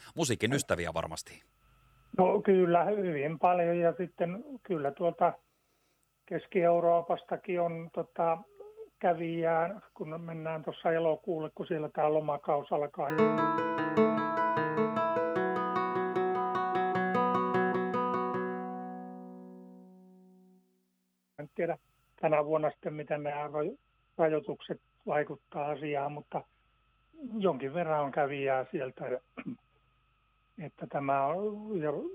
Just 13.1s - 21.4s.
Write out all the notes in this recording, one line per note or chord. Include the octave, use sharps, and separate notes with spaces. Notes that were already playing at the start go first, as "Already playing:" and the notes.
Already playing: D#3 B4
A3
E4
B4
D#3
A3
E4
B4
D#3
A3
E4
B4
F#3
B3
F#4
F#3
F#3
B3
F#4
F#3
F#3
B3
F#4
F#3
F#3
B3
F#4
F#3